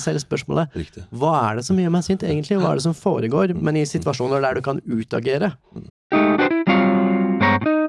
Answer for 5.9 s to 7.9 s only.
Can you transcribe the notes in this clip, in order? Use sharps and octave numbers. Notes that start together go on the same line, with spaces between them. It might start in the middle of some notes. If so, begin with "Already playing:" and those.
G#3 A3 D#4 G4
D4 F#4 G4 A4 B4 C5
E4
F#3 G3 C4 F4 C#5 F5
G2 G#3 B3 C5 C#5 A#5
A2 D#4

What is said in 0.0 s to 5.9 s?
selv spørsmålet hva er det som gjør meg sint egentlig, hva er det som foregår? Men i situasjoner der du kan utagere,